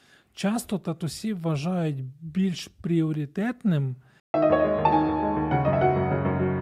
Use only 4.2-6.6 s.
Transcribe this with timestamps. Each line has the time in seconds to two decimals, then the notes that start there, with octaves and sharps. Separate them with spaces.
4.34 D#3 E5
4.42 D#5
4.49 D#2 C#5
4.60 G#3 D#5
4.78 D#2
4.85 A5
4.92 D#3 G#5
5.08 D#2
5.22 G#3
5.36 D#2
5.51 C#3 F#5
5.65 F#2 D#5
5.73 E5
5.81 F#3 F#5
5.96 F#2
6.11 C#3
6.25 F#2
6.39 F#3